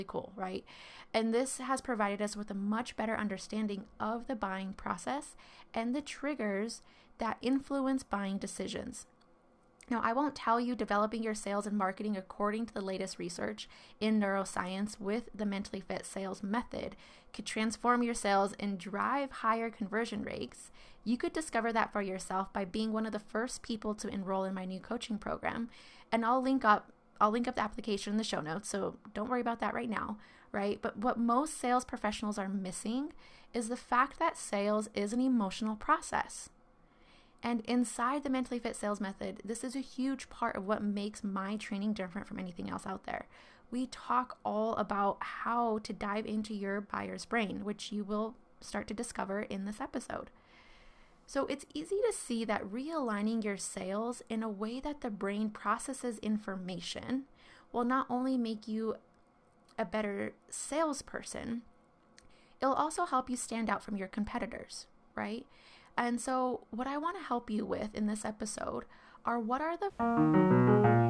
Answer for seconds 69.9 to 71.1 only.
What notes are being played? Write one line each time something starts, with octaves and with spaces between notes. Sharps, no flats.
A#3
D#3
F#3
B2
G#3
A#2